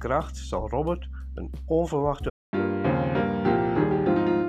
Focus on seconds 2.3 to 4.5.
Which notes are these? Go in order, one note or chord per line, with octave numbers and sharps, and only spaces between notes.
G2 G3 A#3 F4
D#2 C#3 F3 C4
G2 G3 A#3
C2 A#2 F3 A#3 G4
D#2 D#3 G3 G#4
G4
G#2 F3 C4 F4
D#4
F4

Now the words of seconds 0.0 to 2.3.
kracht zal Robert een onverwachte